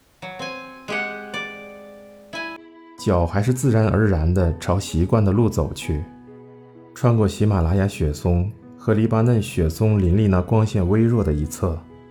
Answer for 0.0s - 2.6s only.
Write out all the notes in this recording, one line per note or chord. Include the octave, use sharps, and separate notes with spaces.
F#3
C4 G#5
G#3 G4 F#5
D5
E4 G#5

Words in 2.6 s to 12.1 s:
脚还是自然而然地朝习惯的路走去。穿过喜马拉雅雪松和黎巴嫩雪松林立那光线微弱的一侧，